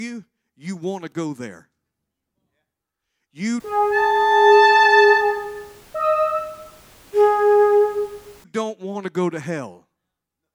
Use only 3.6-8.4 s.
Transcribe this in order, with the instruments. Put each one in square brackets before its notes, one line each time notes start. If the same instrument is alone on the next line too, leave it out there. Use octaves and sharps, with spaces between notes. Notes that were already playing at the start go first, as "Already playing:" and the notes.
[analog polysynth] G#4
[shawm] A5
[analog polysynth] D#5 E6
[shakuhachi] G#4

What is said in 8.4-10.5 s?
don't want to go to hell.